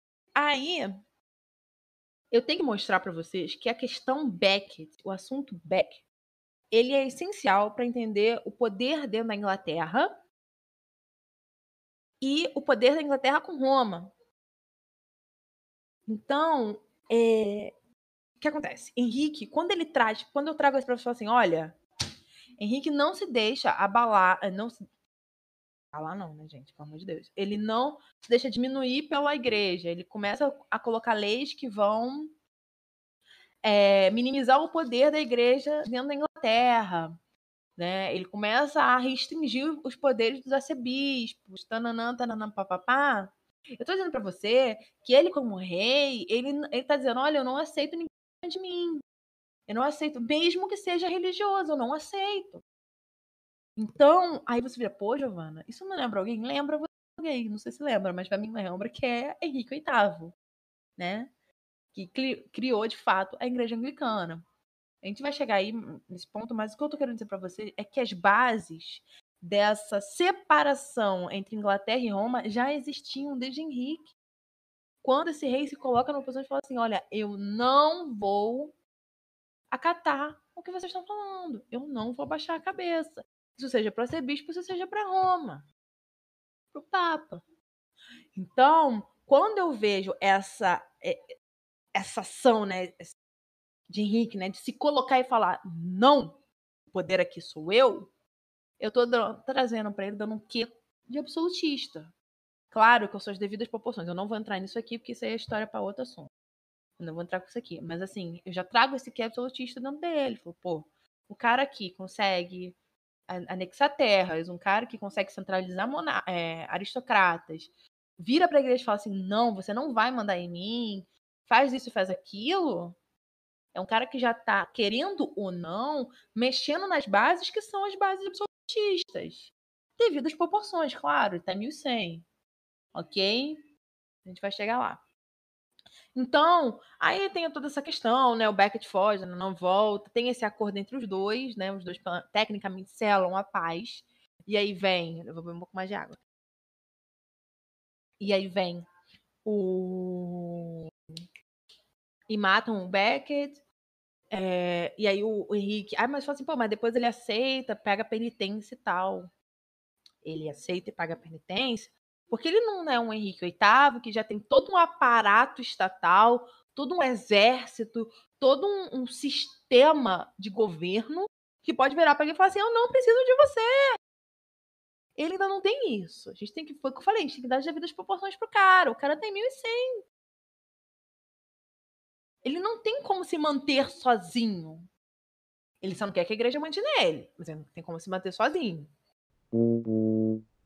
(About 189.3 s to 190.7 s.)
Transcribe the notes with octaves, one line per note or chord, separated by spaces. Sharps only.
A#2
A2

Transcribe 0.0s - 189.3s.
Aí, eu tenho que mostrar para vocês que a questão Beckett, o assunto Beckett, ele é essencial para entender o poder dentro da Inglaterra e o poder da Inglaterra com Roma. Então, é... que acontece? Henrique, quando ele traz, quando eu trago esse professor assim, olha, Henrique não se deixa abalar, eh, não se abalar não, né, gente, pelo amor de Deus. Ele não se deixa diminuir pela igreja, ele começa a colocar leis que vão é, minimizar o poder da igreja dentro da Inglaterra. Né? Ele começa a restringir os poderes dos arcebispos, tananã, tananã, papapá. Eu estou dizendo para você que ele, como rei, ele, ele tá dizendo: olha, eu não aceito ninguém de mim. Eu não aceito, mesmo que seja religioso, eu não aceito. Então, aí você vira, pô, Giovana, isso não lembra alguém? Lembra alguém, não sei se lembra, mas para mim lembra que é Henrique VIII, né? Que criou, de fato, a igreja anglicana. A gente vai chegar aí nesse ponto, mas o que eu tô querendo dizer para você é que as bases dessa separação entre Inglaterra e Roma já existiam desde Henrique. Quando esse rei se coloca numa posição de falar assim: olha, eu não vou acatar o que vocês estão falando, eu não vou baixar a cabeça. Isso seja para ser bispo, isso seja para Roma, para o Papa. Então, quando eu vejo essa é, essa ação, né, de Henrique, né, de se colocar e falar não, o poder aqui sou eu, eu tô trazendo para ele, dando um quê de absolutista. Claro que eu sou as devidas proporções. Eu não vou entrar nisso aqui, porque isso aí é história para outro assunto. Eu não vou entrar com isso aqui. Mas assim, eu já trago esse quê absolutista dentro dele. Falou, pô, o cara aqui consegue anexar terras, um cara que consegue centralizar é, aristocratas, vira para a igreja e fala assim: não, você não vai mandar em mim, faz isso faz aquilo. É um cara que já está querendo ou não, mexendo nas bases que são as bases absolutistas. Devido às proporções, claro, está 1100. Ok? A gente vai chegar lá. Então, aí tem toda essa questão, né? O Beckett foge, não volta, tem esse acordo entre os dois, né? Os dois tecnicamente selam a paz. E aí vem, eu vou beber um pouco mais de água. E aí vem o e matam o Beckett. É, e aí o, o Henrique. Ah, mas fala assim, pô, mas depois ele aceita, pega penitência e tal. Ele aceita e paga penitência. Porque ele não é um Henrique VIII que já tem todo um aparato estatal, todo um exército, todo um, um sistema de governo que pode virar para ele e falar assim: Eu não preciso de você. Ele ainda não tem isso. A gente tem que, foi o que eu falei, a gente tem que dar as devidas proporções pro cara. O cara tem 1.100. Ele não tem como se manter sozinho. Ele só não quer que a igreja mantenha ele, mas ele não tem como se manter sozinho.